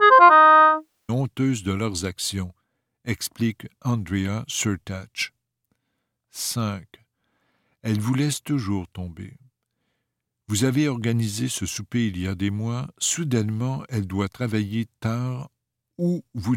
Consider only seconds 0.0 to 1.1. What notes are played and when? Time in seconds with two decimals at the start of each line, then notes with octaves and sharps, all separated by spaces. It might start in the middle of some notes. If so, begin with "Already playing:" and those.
0.01 G#4
0.11 C5
0.20 F4
0.30 D#4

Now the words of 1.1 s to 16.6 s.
honteuses de leurs actions, explique Andrea Surtach. 5. Elle vous laisse toujours tomber. Vous avez organisé ce souper il y a des mois, soudainement elle doit travailler tard ou vous